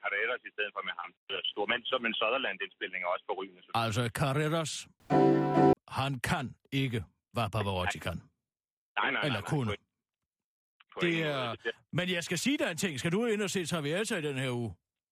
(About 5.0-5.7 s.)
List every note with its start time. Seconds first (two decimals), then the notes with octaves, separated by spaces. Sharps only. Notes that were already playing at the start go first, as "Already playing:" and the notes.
5.10 D3 G3 C4 E4
5.54 D3 G3 C4 E4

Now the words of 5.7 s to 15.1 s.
han kan ikke, hvad Pavarotti kan. Nej, nej, Eller nej, kunne. nej. På Det er... Men jeg skal sige dig en ting. Skal du ind og se Traviata i den her uge?